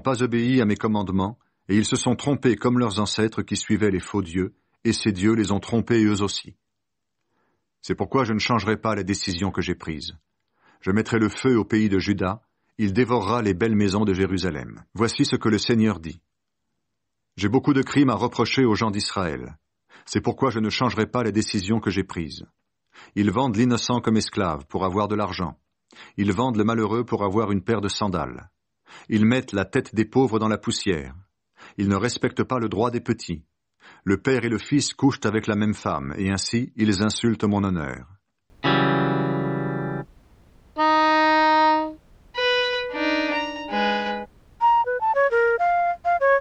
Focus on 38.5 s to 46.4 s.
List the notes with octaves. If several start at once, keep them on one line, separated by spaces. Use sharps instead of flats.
C#3 E3 F#3 G3
D#4
B4
D4 D#4
A#5
G#3 B4
A#5
B4
A5
C#5
A#4
F5
F5
C#5